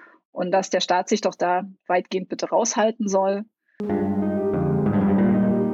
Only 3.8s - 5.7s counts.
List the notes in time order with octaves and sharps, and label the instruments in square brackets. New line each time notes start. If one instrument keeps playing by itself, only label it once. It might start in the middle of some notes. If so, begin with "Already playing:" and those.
Already playing: [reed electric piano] G#3 G#4
[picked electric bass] G2 [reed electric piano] F4
[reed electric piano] G#3
D#4
G4
[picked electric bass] F2 [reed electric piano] D3
[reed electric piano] G#3
[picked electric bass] G#2 [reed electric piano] G3
[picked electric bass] G2
[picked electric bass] F2 [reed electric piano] G3
[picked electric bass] G2
[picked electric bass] A#2 [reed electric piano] D#4
[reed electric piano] D#4
G4